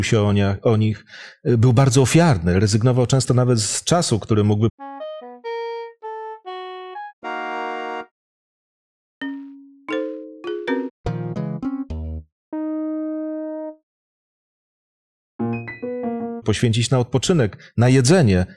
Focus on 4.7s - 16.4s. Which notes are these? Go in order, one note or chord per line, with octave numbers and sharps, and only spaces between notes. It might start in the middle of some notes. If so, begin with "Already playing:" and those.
C#4
D#5
B3
A#4
A4
F#4
G#5
A#3 D#4 F#4 A#4 F5 A#5
C#4
D#4 A4 C5
F4 G#4
C4 C#4 F#4 A#4 B4
A#2 D#3 F3
C#3 E3 G#3
C4 C#4
D#2
D#4
A#2
D#7
B6
B3
A#3
A#3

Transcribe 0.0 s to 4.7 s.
się o, nie, o nich, był bardzo ofiarny, rezygnował często nawet z czasu, który mógłby